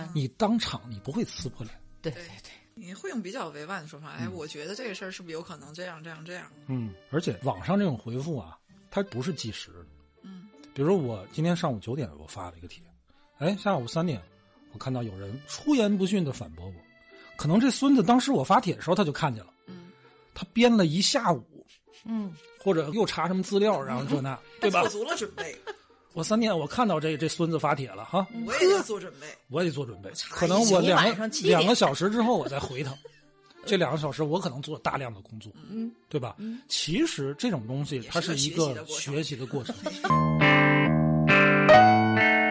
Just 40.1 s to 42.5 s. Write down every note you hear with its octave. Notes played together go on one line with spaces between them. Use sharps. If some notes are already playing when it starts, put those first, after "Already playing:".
Already playing: D#2 C6
D3 G3 C4
D#2
D3 G3 C4
D#5
A2 F#5
A3 D#4